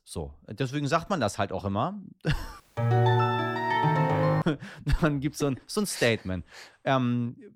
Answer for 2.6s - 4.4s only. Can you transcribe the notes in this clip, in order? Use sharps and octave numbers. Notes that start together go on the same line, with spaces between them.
A#2
F#4
A5
E6
E4
A#5
A4
D#3
C4
G#1
C6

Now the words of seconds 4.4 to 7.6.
dann gibt's so ein, so ein Statement. Ähm,